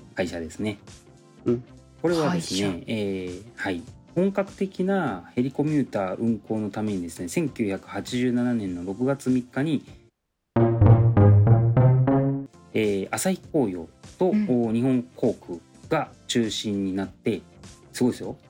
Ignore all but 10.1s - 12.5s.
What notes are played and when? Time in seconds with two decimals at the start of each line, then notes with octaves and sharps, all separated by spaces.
10.56 A#2
10.81 G#2
10.86 A#2
11.17 G#2
11.47 A#2
11.77 C3
12.07 C#3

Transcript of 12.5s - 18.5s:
えー、朝日紅葉と、うんお日本航空が中心になって、すごいですよ。